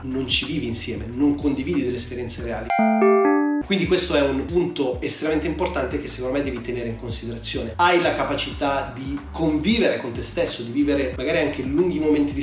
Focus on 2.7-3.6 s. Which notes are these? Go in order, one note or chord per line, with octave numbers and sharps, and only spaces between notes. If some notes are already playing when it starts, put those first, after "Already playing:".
Already playing: F5 G5
A3
G4
D4